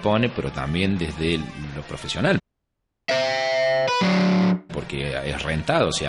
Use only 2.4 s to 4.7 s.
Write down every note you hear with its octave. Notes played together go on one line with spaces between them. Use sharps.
C5 E5
B4
F#3 D4